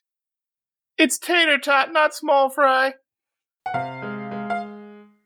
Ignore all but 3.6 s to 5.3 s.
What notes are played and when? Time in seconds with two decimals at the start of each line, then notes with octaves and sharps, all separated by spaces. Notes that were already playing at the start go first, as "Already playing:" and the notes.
3.66 F#5
3.74 C3 F5
4.02 G#3
4.31 G#3
4.50 F5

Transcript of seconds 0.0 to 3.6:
It's tater tot, not small fry.